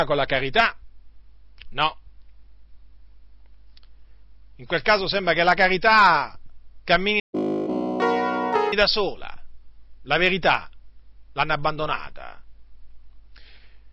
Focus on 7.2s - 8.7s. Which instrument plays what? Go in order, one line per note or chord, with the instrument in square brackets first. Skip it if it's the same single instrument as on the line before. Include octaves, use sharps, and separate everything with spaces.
[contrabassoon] G#1
B1
[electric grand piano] F#4 A#4 B5
G#4 A4 A#5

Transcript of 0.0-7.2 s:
con la carità. No, in quel caso sembra che la carità cammini